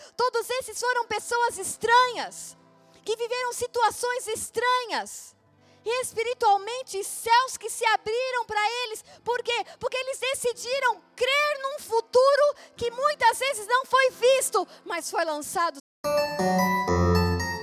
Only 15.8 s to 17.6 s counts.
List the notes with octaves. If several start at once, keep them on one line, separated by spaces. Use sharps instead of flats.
D4
A5
F#3
B5
F2
A5
A#5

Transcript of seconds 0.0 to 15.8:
Todos esses foram pessoas estranhas, que viveram situações estranhas espiritualmente céus que se abriram para eles. Por quê? Porque eles decidiram crer num futuro que muitas vezes não foi visto, mas foi lançado